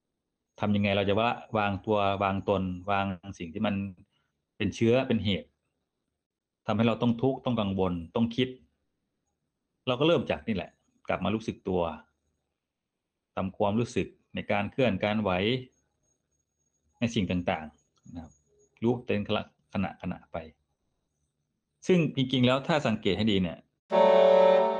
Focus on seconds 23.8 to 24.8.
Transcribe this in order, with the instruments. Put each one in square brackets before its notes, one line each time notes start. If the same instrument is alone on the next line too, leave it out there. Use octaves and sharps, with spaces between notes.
[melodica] F#3 G3 A3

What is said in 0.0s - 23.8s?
ทำยังไงเราจะว่าวางตัววางตน วางสิ่งที่มันเป็นเชื้อเป็นเหตุทำให้เราต้องทุกข์ต้องกังวลต้องคิดเราก็เริ่มจากนี่แหละกลับมารู้สึกตัวทำความรู้สึกในการเคลื่อนการไหวในสิ่งต่างๆนะครับรู้เป็นขณะขณะไปซึ่งจริงๆแล้วถ้าสังเกตให้ดีเนี่ย